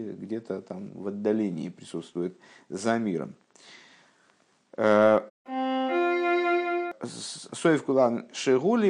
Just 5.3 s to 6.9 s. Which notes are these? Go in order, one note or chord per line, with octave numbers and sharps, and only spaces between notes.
C4
F4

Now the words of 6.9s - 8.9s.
Соев Кулан Шегули